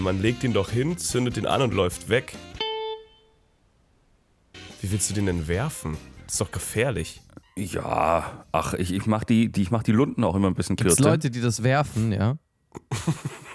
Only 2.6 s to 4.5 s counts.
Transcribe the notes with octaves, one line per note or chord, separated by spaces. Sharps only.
A4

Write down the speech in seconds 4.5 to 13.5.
Wie willst du den denn werfen? Das ist doch gefährlich. Ja, ach, ich, ich mach die, die, ich mach die Lunden auch immer ein bisschen Gibt's kürzer. Leute, die das werfen, ja?